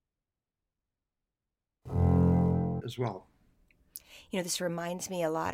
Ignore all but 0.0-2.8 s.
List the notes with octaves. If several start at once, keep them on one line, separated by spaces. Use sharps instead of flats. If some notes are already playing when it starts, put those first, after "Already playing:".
F1 F2